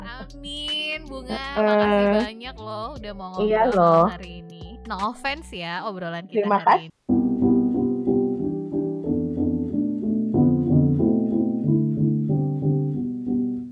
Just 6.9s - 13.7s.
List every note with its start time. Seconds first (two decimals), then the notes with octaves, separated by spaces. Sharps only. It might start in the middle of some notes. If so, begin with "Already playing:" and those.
7.09 C2 B2 B3 E4 G4
7.42 C2 B2 B3 E4 G4
7.74 C3 G3 B3 F4
8.06 C3 G3 B3 F4
8.39 E3 G3 D4 G4
8.72 E3 G3 D4 G4
9.04 F2 E3 B3 D4 A4
9.36 F2 E3 B3 D4 A4
9.69 B2 A3 D4
10.02 B2 A3 D4
10.34 F2 D3 F3 B3 F4
10.66 F2 D3 F3 B3 F4
10.99 B2 A3 C4 E4
11.31 B2 A3 C4 E4
11.64 D3 A3 E4
11.97 D3 A3 E4
12.29 D3 G3 C4 G4
12.62 D3 G3 C4 G4
12.94 B2 G3 B3
13.26 B2 G3 B3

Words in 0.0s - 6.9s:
Amin, bunga. Eh. Makasih banyak loh udah mau ngobrol Iya loh. hari ini. No offense ya obrolan kita Terima hari kasih.